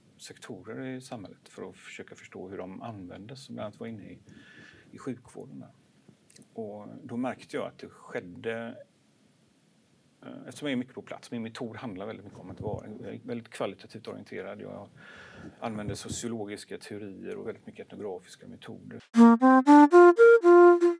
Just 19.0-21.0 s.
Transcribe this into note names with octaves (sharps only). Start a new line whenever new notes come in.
A#3
C4
D4
F4
A#4
F4
F4